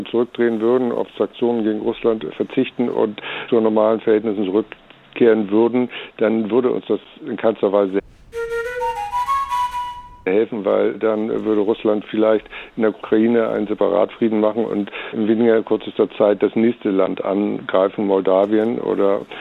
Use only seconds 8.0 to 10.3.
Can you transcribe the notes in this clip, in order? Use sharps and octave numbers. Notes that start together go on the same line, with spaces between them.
A#4
A#4
B4
A#5
G#5
B5
C#6
B5
B5